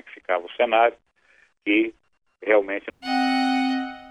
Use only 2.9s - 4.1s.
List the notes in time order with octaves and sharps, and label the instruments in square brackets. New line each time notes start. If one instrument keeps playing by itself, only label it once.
[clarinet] C4 [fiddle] D#5 F#5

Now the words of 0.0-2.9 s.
é que ficava o cenário, e realmente